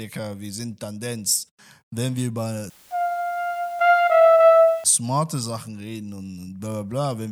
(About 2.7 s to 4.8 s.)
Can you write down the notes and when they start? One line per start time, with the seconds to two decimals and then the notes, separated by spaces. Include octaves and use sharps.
2.93 F5
3.80 F5
4.10 E5
4.39 E5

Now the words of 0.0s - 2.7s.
Dicker, wir sind Tendenz. Wenn wir über